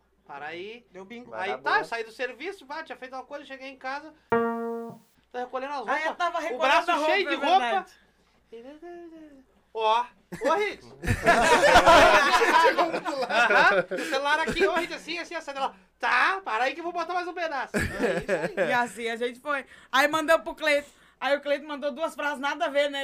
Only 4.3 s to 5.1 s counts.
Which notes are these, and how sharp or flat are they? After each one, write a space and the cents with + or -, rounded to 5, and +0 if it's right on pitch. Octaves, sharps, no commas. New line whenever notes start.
A#3 -15 A#4 -5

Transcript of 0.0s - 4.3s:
para aí. Deu bingo. Vai aí tá, eu saí do serviço, vai, tinha feito uma coisa, cheguei em casa,